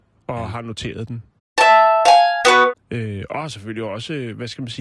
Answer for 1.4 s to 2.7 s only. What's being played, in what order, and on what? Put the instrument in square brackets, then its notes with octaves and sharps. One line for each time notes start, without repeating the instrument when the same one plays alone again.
[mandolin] E5 A5
F5 G#5
B3 F#4 B4